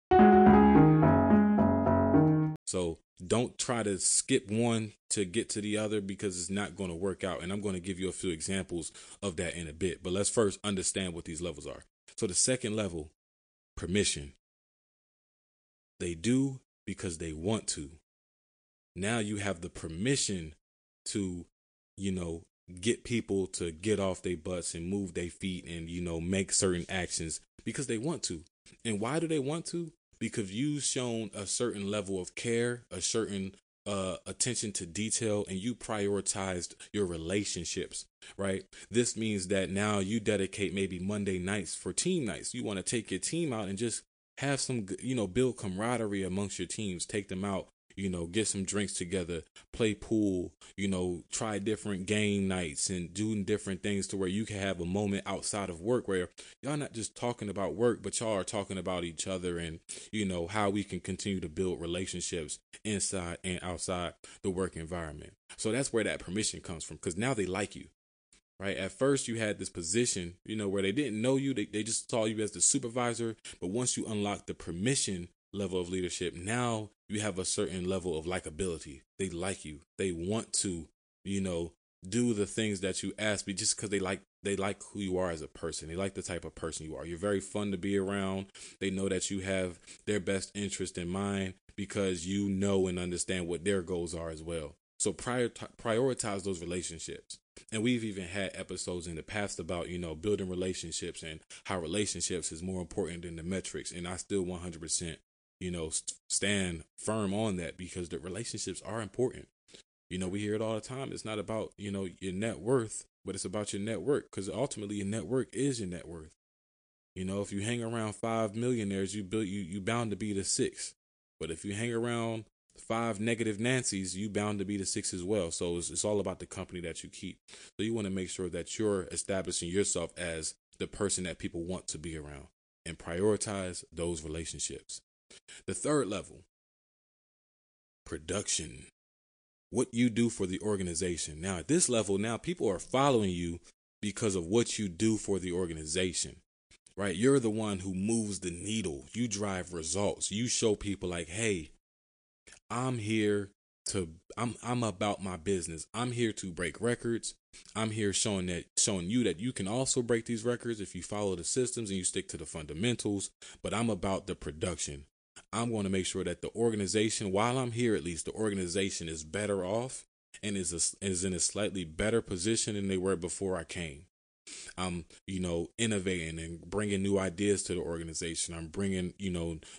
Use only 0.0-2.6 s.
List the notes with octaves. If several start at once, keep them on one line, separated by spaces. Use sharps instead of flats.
F#4
G#3
F#4
C#2
G#4
D#3
F#1
G#3
F#1
F#1
D#3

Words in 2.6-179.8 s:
So, don't try to skip one to get to the other because it's not going to work out. And I'm going to give you a few examples of that in a bit. But let's first understand what these levels are. So, the second level, permission. They do because they want to now you have the permission to, you know, get people to get off their butts and move their feet and, you know, make certain actions because they want to. And why do they want to? Because you've shown a certain level of care, a certain uh, attention to detail, and you prioritized your relationships, right? This means that now you dedicate maybe Monday nights for team nights. You want to take your team out and just have some, you know, build camaraderie amongst your teams, take them out you know, get some drinks together, play pool, you know, try different game nights and doing different things to where you can have a moment outside of work where y'all not just talking about work, but y'all are talking about each other and, you know, how we can continue to build relationships inside and outside the work environment. So that's where that permission comes from because now they like you. Right. At first, you had this position, you know, where they didn't know you. They, they just saw you as the supervisor. But once you unlock the permission level of leadership, now you have a certain level of likability. They like you. They want to, you know, do the things that you ask me just because they like they like who you are as a person. They like the type of person you are. You're very fun to be around. They know that you have their best interest in mind because you know and understand what their goals are as well. So prior prioritize those relationships. And we've even had episodes in the past about, you know, building relationships and how relationships is more important than the metrics. And I still 100% you know, stand firm on that because the relationships are important. You know, we hear it all the time. It's not about, you know, your net worth, but it's about your network because ultimately your network is your net worth. You know, if you hang around five millionaires, you build you you bound to be the six. But if you hang around five negative Nancy's, you bound to be the six as well. So it's, it's all about the company that you keep. So you want to make sure that you're establishing yourself as the person that people want to be around and prioritize those relationships. The third level production. What you do for the organization. Now, at this level, now people are following you because of what you do for the organization, right? You're the one who moves the needle. You drive results. You show people, like, hey, I'm here to I'm I'm about my business. I'm here to break records. I'm here showing that showing you that you can also break these records if you follow the systems and you stick to the fundamentals, but I'm about the production. I'm going to make sure that the organization while I'm here at least the organization is better off and is a, is in a slightly better position than they were before I came. I'm, you know, innovating and bringing new ideas to the organization. I'm bringing, you know,